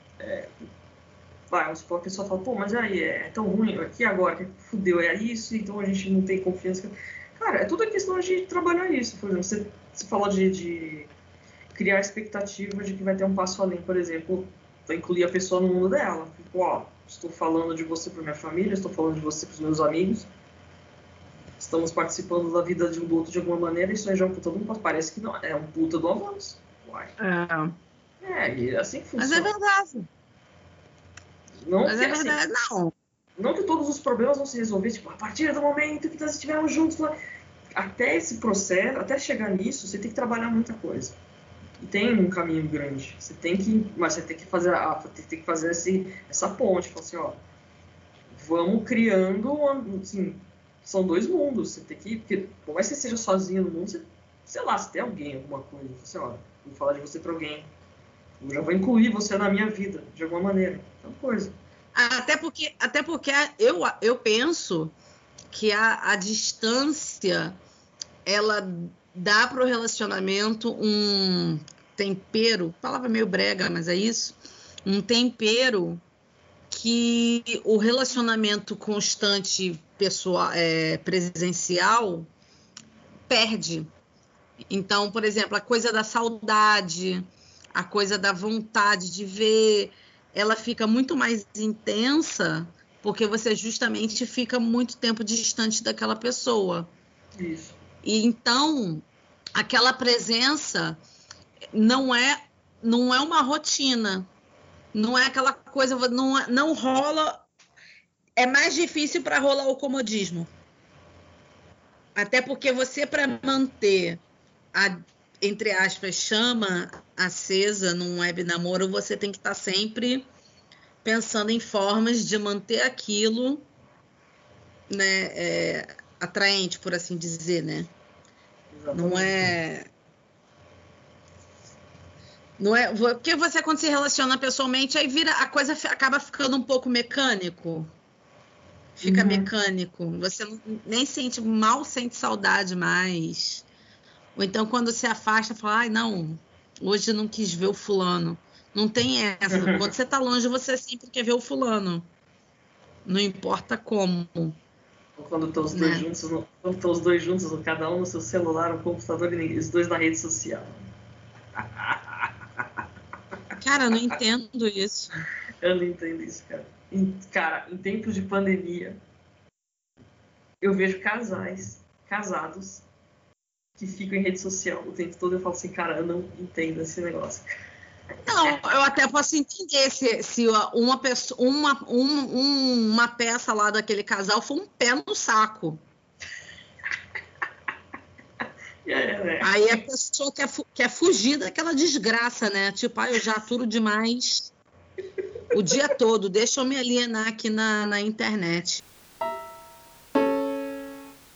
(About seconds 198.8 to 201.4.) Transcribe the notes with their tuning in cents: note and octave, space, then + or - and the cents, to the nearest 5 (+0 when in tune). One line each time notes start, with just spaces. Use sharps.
E5 +0 A#5 +0
C#4 -10 A4 +0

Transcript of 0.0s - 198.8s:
É, vai, a pessoa fala, pô, mas aí é tão ruim aqui agora, que fudeu, é isso, então a gente não tem confiança. Cara, é tudo questão de trabalhar isso. Por exemplo, você, você falou de, de criar expectativa de que vai ter um passo além, por exemplo, vai incluir a pessoa no mundo dela. Tipo, ó, estou falando de você para minha família, estou falando de você para os meus amigos. Estamos participando da vida de um do outro de alguma maneira, isso aí já é um puta do Parece que não, é um puta do avanço. Uai. É. É, e assim funciona. Mas é verdade. Não Mas é verdade, assim, não. Não que todos os problemas vão se resolver, tipo, a partir do momento que nós estivermos juntos lá. Até esse processo, até chegar nisso, você tem que trabalhar muita coisa tem um caminho grande. Você tem que, mas você tem que fazer, a, tem que fazer esse, essa ponte, falar assim, ó, vamos criando, assim, são dois mundos. Você tem que, porque por mais que você seja sozinho no mundo, você, sei lá, se tem alguém, alguma coisa, assim, ó, vou falar de você para alguém, eu já vou incluir você na minha vida de alguma maneira, uma coisa. Até porque, até porque eu, eu penso que a, a distância ela dá para o relacionamento um tempero, palavra meio brega, mas é isso, um tempero que o relacionamento constante pessoal, é, presencial perde. Então, por exemplo, a coisa da saudade, a coisa da vontade de ver, ela fica muito mais intensa porque você justamente fica muito tempo distante daquela pessoa. Isso. E então, aquela presença não é não é uma rotina. Não é aquela coisa, não, não rola. É mais difícil para rolar o comodismo. Até porque você, para manter a, entre aspas, chama acesa num web namoro, você tem que estar tá sempre pensando em formas de manter aquilo né, é, atraente, por assim dizer, né? Exatamente. Não é. Não é. Porque você, quando se relaciona pessoalmente, aí vira. A coisa acaba ficando um pouco mecânico. Fica uhum. mecânico. Você nem sente, mal sente saudade mais. Ou então, quando se afasta, fala: ai, não, hoje não quis ver o fulano. Não tem essa. Quando você tá longe, você sempre quer ver o fulano. Não importa como. quando estão os dois juntos, quando estão os dois juntos, cada um no seu celular, no computador e os dois na rede social. Cara, eu não entendo isso. Eu não entendo isso, cara. Em, cara, em tempos de pandemia, eu vejo casais casados que ficam em rede social o tempo todo. Eu falo assim, cara, eu não entendo esse negócio. Não, eu até posso entender se, se uma, pessoa, uma, um, uma peça lá daquele casal for um pé no saco. É, né? Aí a pessoa quer, quer fugir daquela desgraça, né? Tipo, ah, eu já aturo demais o dia todo, deixa eu me alienar aqui na, na internet.